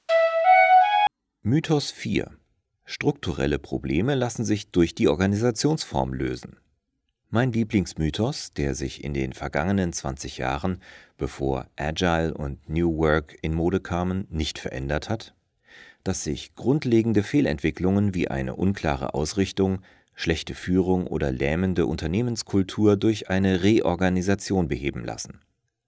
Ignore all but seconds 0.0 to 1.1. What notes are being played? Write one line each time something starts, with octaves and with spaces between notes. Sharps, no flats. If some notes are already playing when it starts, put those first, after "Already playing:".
E5
F#5
G#5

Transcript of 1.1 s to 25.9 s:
Mythos 4. Strukturelle Probleme lassen sich durch die Organisationsform lösen. Mein Lieblingsmythos, der sich in den vergangenen 20 Jahren, bevor Agile und New Work in Mode kamen, nicht verändert hat, dass sich grundlegende Fehlentwicklungen wie eine unklare Ausrichtung, schlechte Führung oder lähmende Unternehmenskultur durch eine Reorganisation beheben lassen.